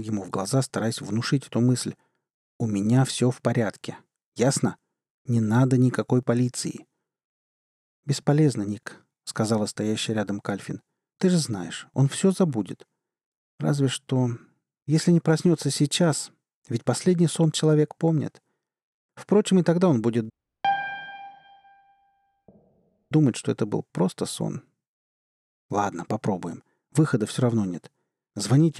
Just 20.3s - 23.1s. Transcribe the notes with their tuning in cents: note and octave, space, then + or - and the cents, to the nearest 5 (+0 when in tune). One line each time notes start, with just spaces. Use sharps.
G5 +20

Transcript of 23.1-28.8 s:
думать, что это был просто сон. Ладно, попробуем. Выхода все равно нет. Звонить